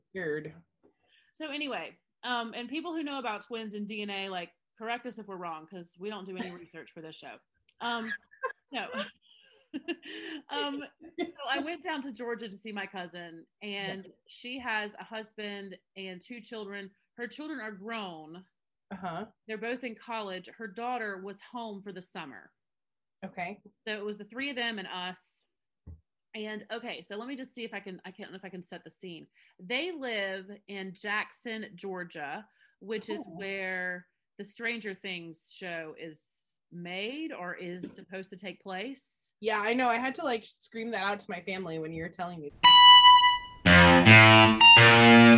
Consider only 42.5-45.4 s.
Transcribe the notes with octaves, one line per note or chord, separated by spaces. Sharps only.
B5
F2
A2
A#5
A#2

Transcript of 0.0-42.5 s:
Weird. So anyway, um, and people who know about twins and DNA, like, correct us if we're wrong because we don't do any research for this show. Um, no. um, so I went down to Georgia to see my cousin, and she has a husband and two children. Her children are grown. Uh-huh. They're both in college. Her daughter was home for the summer. Okay. So it was the three of them and us. And okay, so let me just see if I can I can't know if I can set the scene. They live in Jackson, Georgia, which is Oh. where the Stranger Things show is made or is supposed to take place. Yeah, I know. I had to like scream that out to my family when you were telling me